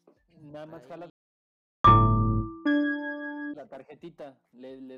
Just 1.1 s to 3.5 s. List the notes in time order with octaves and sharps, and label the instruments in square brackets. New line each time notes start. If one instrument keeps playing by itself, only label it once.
[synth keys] G1 A2 [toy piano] E4 D6
[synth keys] D4 G#6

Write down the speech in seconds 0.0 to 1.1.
Nada más Ahí. jalas